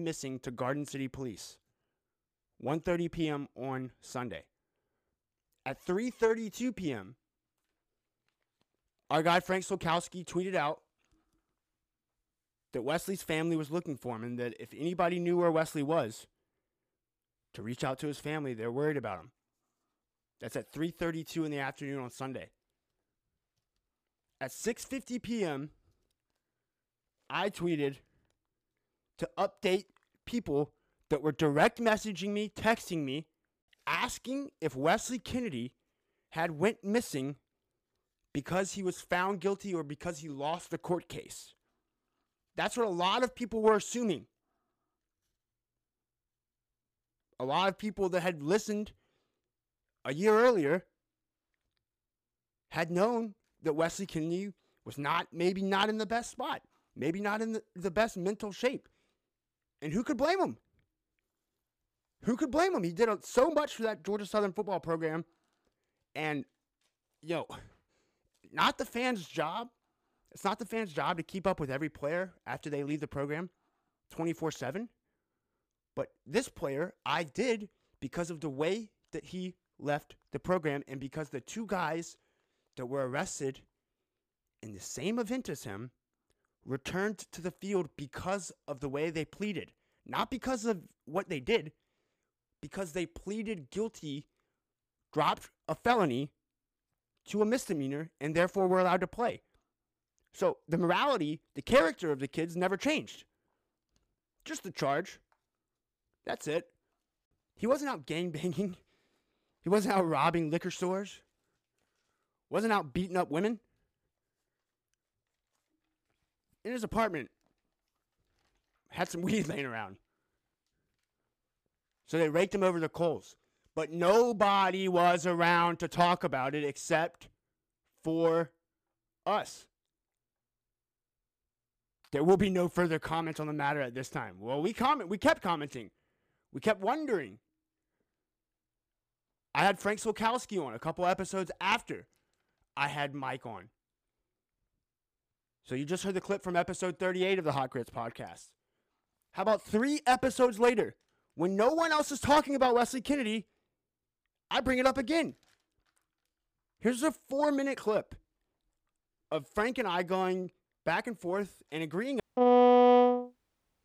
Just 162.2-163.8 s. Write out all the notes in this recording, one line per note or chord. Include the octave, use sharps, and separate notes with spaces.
B3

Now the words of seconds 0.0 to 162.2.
missing to Garden City Police. 1:30 p.m. on Sunday. At 3:32 p.m., our guy Frank Sulkowski tweeted out that Wesley's family was looking for him and that if anybody knew where Wesley was, to reach out to his family. They're worried about him. That's at 3:32 in the afternoon on Sunday. At 6:50 p.m., I tweeted to update people that were direct messaging me, texting me, asking if Wesley Kennedy had went missing because he was found guilty or because he lost the court case. That's what a lot of people were assuming. A lot of people that had listened a year earlier had known that Wesley Kennedy was not, maybe not in the best spot, maybe not in the, the best mental shape. And who could blame him? Who could blame him? He did so much for that Georgia Southern football program. And, yo, not the fans' job. It's not the fans' job to keep up with every player after they leave the program 24 7. But this player, I did because of the way that he left the program and because the two guys that were arrested in the same event as him returned to the field because of the way they pleaded, not because of what they did, because they pleaded guilty, dropped a felony to a misdemeanor, and therefore were allowed to play. So the morality, the character of the kids never changed. Just the charge. That's it. He wasn't out gangbanging. He wasn't out robbing liquor stores. Wasn't out beating up women. In his apartment, had some weed laying around. So they raked him over the coals. But nobody was around to talk about it except for us. There will be no further comment on the matter at this time. Well, we comment we kept commenting. We kept wondering. I had Frank Sulkowski on a couple episodes after I had Mike on. So you just heard the clip from episode 38 of the Hot Grits podcast. How about three episodes later, when no one else is talking about Wesley Kennedy, I bring it up again. Here's a four minute clip of Frank and I going back and forth and agreeing,